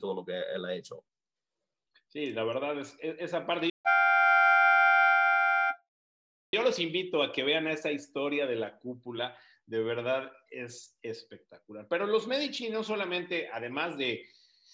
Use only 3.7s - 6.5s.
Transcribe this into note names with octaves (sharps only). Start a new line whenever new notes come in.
F5 G5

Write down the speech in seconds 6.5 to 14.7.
Yo los invito a que vean esa historia de la cúpula. De verdad es espectacular. Pero los Medici no solamente, además de,